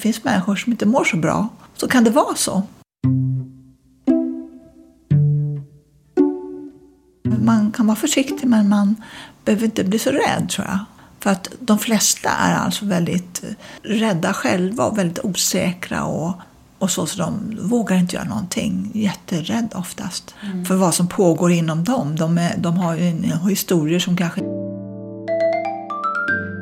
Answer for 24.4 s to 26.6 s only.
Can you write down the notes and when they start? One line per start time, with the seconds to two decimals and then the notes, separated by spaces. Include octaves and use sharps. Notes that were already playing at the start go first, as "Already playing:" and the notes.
Already playing: A2 G3 D4 D5
25.28 E5
25.40 E5
25.53 F5
25.65 G5
25.90 D6
26.04 E6
26.15 F6
26.28 G2 F3 A3 G6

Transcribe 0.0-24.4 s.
finns människor som inte mår så bra så kan det vara så. Man kan vara försiktig men man behöver inte bli så rädd tror jag. För att de flesta är alltså väldigt rädda själva och väldigt osäkra och, och så, så de vågar inte göra någonting. Jätterädd oftast för vad som pågår inom dem. De, är, de har ju en, historier som kanske